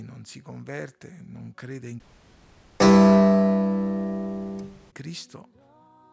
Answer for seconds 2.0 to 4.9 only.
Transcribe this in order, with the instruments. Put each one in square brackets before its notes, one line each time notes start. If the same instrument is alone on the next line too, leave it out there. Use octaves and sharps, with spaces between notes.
[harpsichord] G2 E4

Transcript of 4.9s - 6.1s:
Cristo,